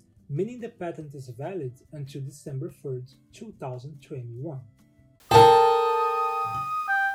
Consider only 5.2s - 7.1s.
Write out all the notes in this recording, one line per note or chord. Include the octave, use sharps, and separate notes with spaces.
A4 A#4 G5 A5 D#6
G5